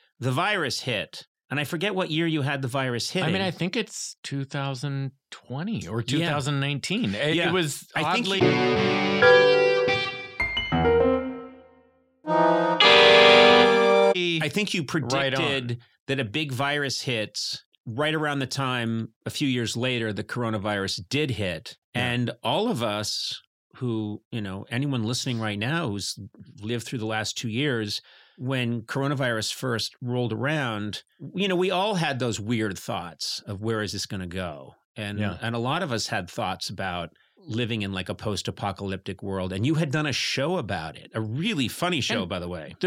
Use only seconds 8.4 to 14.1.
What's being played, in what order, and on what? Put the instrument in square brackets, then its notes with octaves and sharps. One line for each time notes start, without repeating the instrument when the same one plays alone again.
[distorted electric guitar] B2 [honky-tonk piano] D3 F#3 F#4
[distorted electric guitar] G2
[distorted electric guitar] G4 [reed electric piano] B4 F6 G#6
[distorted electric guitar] G4
[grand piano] C7
F#7
E2
A#4
C4
[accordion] E3 F3 D#4
[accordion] G3 A#3 D6 [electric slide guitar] B3 G#4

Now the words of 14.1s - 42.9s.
you, I think you right predicted that a big virus hits right around the time a few years later the coronavirus did hit, Yeah. and all of us who you know anyone listening right now who's lived through the last two years when coronavirus first rolled around you know we all had those weird thoughts of where is this going to go and Yeah. and a lot of us had thoughts about living in like a post-apocalyptic world and you had done a show about it a really funny show And- by the way